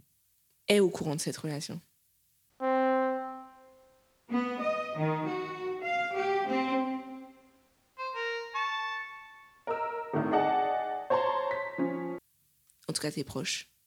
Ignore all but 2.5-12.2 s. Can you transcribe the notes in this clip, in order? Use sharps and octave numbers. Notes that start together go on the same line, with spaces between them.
C4
B3
D#5
D#3
F#4
F5
G4
C4
C5
A#4
A5 C#6
A#4 D#5 E6
G#1 A2 D#3
G#4 D5 D#5 F#5 A5
C5 C#5 A5 A#5 C6
B6
F3 C#4